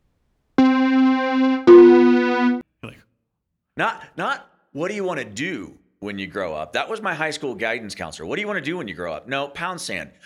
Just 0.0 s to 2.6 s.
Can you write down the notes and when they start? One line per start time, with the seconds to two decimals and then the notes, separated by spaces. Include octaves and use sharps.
0.58 C4
1.67 B3 F4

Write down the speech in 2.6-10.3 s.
Like, not, not what do you want to do? when you grow up. That was my high school guidance counselor. What do you want to do when you grow up? No, pound sand.